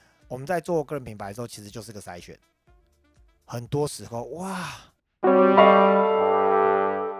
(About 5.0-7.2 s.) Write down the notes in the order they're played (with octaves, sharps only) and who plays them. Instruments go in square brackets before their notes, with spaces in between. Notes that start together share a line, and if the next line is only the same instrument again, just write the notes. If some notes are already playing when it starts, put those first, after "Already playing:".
[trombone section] G3 [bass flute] C4 [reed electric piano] F#4 C#5
[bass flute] A4 [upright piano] D#5 F5 C#6 [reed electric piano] B5
[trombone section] G2 G4